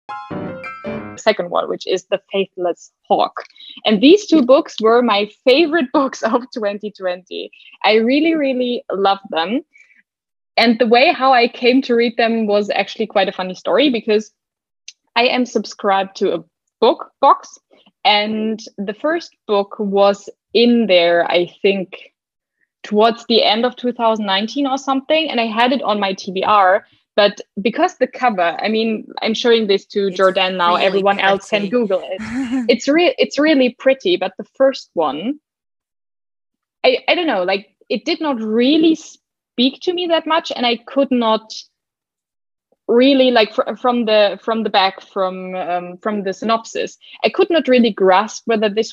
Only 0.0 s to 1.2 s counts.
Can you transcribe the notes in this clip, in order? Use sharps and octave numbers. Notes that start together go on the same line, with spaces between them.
G#5 C6 E6 F6
A1 G2 D#3 F#3 B3 D5
C5
E6 G6 C7 D7
G1 C#2 A3 G4 D5
G#2